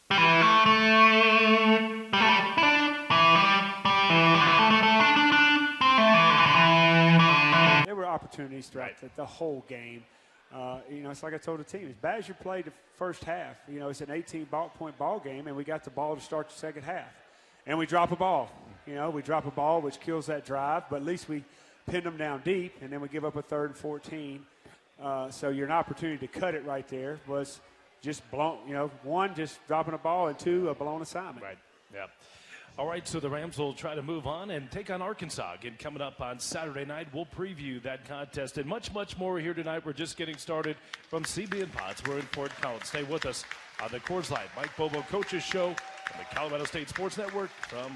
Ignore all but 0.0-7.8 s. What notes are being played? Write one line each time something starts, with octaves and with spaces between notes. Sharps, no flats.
G3
E3
A3
A3
G3
A3
G3
E4
D4
E3
G3
G3
E3
G3
D3
E3
A3
A3
A3
D4
D4
D4
C4
A3
E3
D3
E3
D3
E3
E3
D3
E3
D3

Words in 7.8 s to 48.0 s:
There were opportunities throughout right. the, the whole game. Uh, you know, it's like I told the team, as bad as you played the first half, you know, it's an 18 ball, point ball game, and we got the ball to start the second half. And we drop a ball. You know, we drop a ball, which kills that drive, but at least we pinned them down deep, and then we give up a third and 14. Uh, so your opportunity to cut it right there was just blown, you know, one, just dropping a ball, and two, a blown assignment. Right, yeah. All right, so the Rams will try to move on and take on Arkansas. Again, coming up on Saturday night, we'll preview that contest and much, much more here tonight. We're just getting started from CB and Potts. We're in Fort Collins. Stay with us on the Coors Light Mike Bobo Coaches Show on the Colorado State Sports Network from